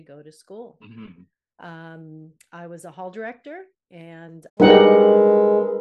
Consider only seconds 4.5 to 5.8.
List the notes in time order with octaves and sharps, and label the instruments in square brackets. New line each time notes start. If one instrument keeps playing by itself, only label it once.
[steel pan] G3 D#4 F#5 [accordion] G#3 [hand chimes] A#4 B4